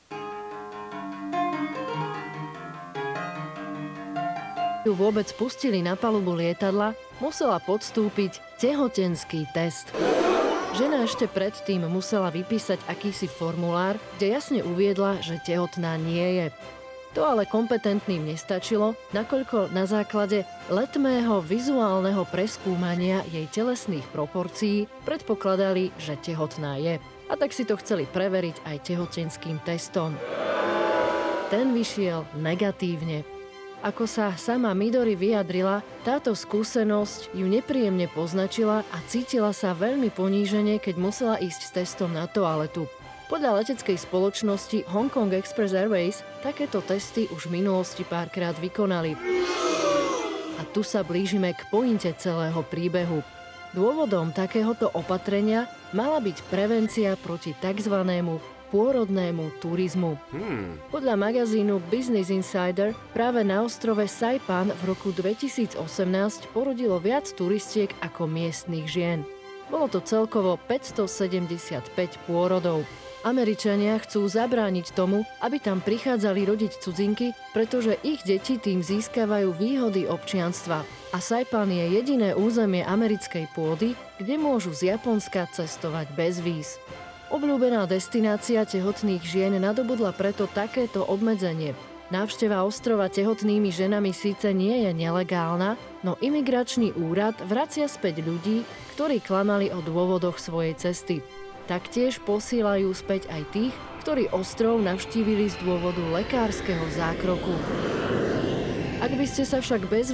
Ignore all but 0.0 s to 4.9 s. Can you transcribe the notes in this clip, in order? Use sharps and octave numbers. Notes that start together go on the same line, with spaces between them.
G#2 G#4
G#2
G#2
G#2
G2
G2
G2 F4
G2 D#4
G#2 C5
A#4
D#3
G#4
G#2 G4
D#3
F2
F2
C#3 G#4
F3 D#5
D#3
G2
D#3
G2
F3 F5
G#2 G5
G#2 F5